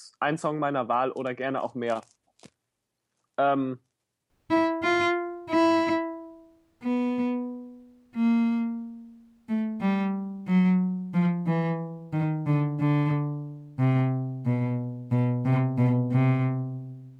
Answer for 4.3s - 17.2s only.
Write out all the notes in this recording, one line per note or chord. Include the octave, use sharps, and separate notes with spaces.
E4
F4
E4
B3
A#3
A3
G3
F#3
F3
E3
D#3
D3
D3
C3
B2
B2
C3
B2
C3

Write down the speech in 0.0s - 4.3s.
ein Song meiner Wahl oder gerne auch mehr. Ähm,